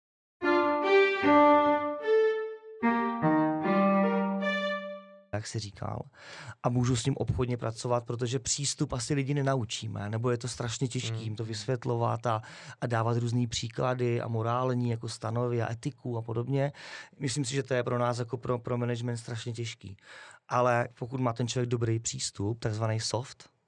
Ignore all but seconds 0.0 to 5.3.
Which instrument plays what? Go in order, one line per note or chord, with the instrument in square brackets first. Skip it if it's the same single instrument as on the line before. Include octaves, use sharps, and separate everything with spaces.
[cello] D4 [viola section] F4
[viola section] G4
[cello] D4
[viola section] A4
[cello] A#3 [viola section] G4
[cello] D#3
[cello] G3 [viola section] F4
[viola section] A#4
D5